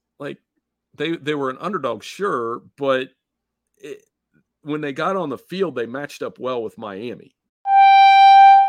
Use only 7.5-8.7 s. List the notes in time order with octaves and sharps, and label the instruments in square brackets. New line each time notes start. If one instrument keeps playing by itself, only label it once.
[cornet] G5